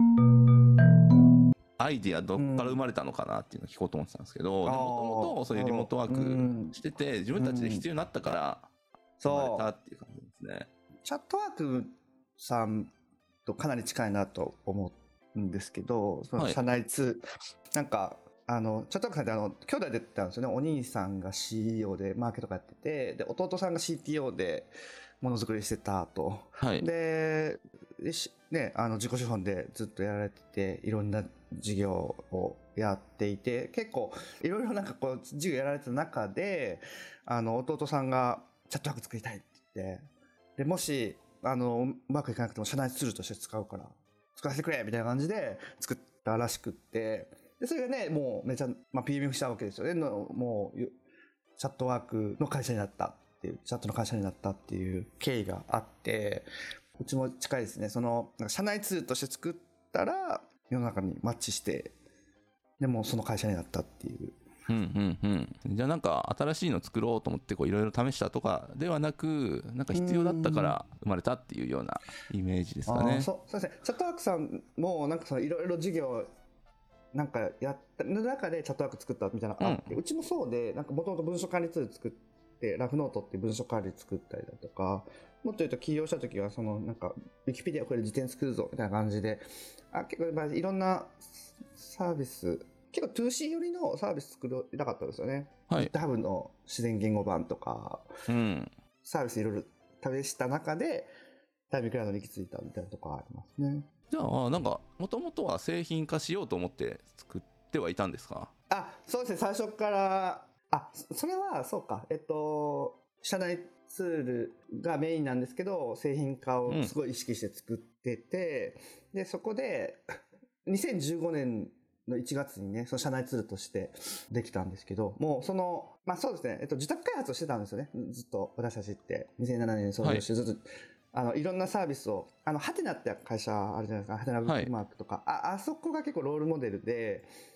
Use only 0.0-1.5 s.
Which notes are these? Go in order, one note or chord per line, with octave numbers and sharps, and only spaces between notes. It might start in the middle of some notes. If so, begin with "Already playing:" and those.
Already playing: A#3
B2
B2
E3
B3